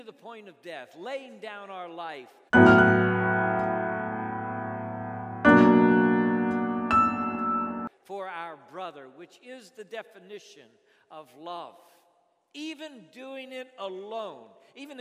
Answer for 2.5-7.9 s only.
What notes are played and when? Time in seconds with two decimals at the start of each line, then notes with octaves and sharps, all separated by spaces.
2.53 A2 F#3 B3 F#6
2.66 F6
2.78 F#6
5.45 B2 F#3 A#3 D4 F#6
6.91 E6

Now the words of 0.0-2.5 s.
the point of death, laying down our life